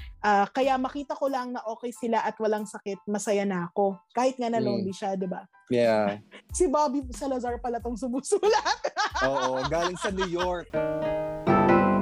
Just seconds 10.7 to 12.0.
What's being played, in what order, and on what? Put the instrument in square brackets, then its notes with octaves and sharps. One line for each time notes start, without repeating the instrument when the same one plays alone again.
[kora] D#3 D4
D#4 G#4
[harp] G1 C#2 [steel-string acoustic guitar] E4 G4 A4
[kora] G3 A4 B4 [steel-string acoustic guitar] C4 [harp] E5 C6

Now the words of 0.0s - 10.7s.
Ah, kaya makita ko lang na okay sila at walang sakit, masaya na ako. Kahit nga na Mm. lonely siya, di ba? Yeah. Si Bobby Salazar pala tong sumusulat. Oo, galing sa New York.